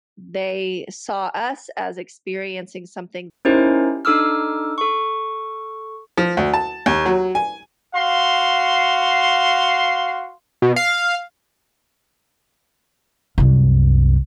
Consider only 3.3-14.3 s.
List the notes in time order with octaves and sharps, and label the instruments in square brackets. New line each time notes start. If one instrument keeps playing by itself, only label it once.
[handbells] C#4 D#4 E4 G4 A#4 C5
D4 D#4 A4 D6 E6 F6
A4 C#6
[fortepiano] F3
D2
A5
D#2
F#3
G#5
[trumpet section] F#4 F5 C6
[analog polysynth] B2
F5
[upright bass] C2 F#2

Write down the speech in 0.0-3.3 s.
they saw us as experiencing something